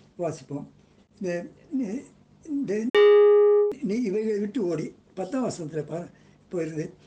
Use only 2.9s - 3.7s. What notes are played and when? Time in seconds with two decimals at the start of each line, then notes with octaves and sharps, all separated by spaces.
2.95 G#4